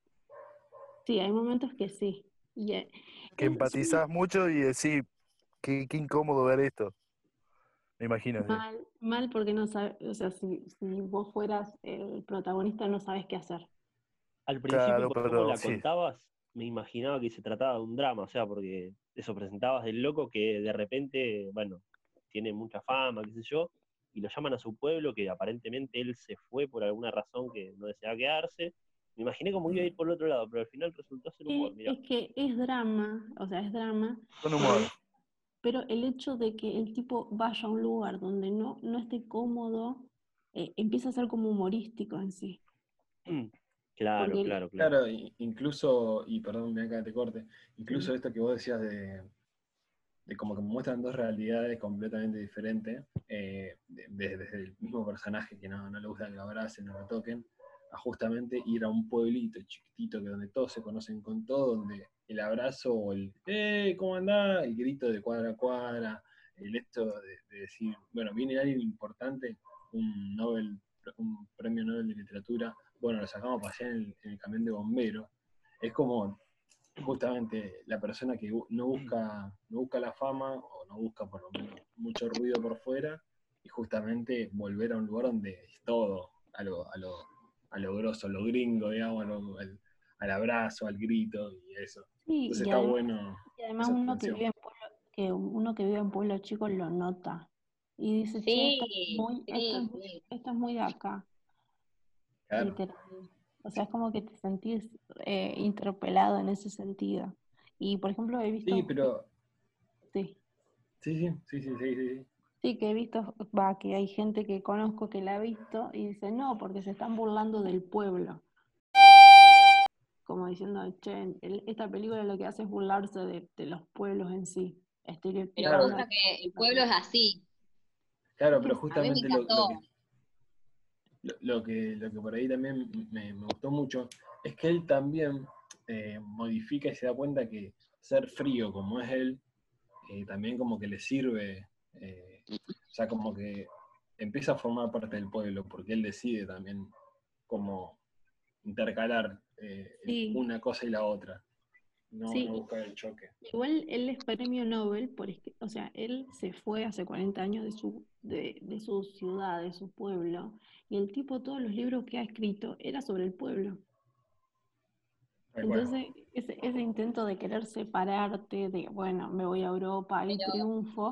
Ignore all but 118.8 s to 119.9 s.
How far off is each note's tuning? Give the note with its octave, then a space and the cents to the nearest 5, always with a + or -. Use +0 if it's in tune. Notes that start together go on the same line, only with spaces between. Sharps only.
G5 +10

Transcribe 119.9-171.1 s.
Como diciendo, che, el- esta película lo que hace es burlarse de, de los pueblos en sí. Pero pasa que el pueblo es así. Claro, pero justamente lo, que, lo, lo que, lo que por ahí también me, me gustó mucho es que él también eh, modifica y se da cuenta que ser frío como es él, eh, también como que le sirve, eh, o sea, como que empieza a formar parte del pueblo, porque él decide también como intercalar eh, Sí. una cosa y la otra, no, Sí. no buscar el choque. Igual él es premio Nobel, por, es- o sea, él se fue hace 40 años de su, de, de su ciudad, de su pueblo, y el tipo, todos los libros que ha escrito era sobre el pueblo. Entonces, ese, ese intento de querer separarte, de, bueno, me voy a Europa, hay triunfo,